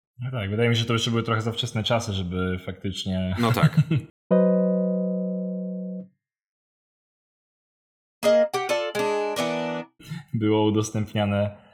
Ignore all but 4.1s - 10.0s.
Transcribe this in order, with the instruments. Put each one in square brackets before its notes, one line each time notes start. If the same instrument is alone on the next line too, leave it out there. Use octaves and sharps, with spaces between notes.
[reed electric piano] F#3 B4 C5 D#5
[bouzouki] A#3 G#4 D#5
G4 F#5
F4 A4 D5 A5
G#3 D4
E3 B3 D4 A#4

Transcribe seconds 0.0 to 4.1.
No tak, wydaje mi się, że to jeszcze były trochę za wczesne czasy, żeby faktycznie no tak.